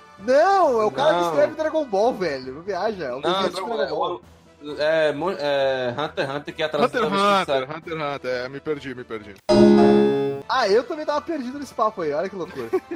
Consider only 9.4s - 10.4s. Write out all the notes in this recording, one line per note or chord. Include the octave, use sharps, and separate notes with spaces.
C#2 D#4
C#3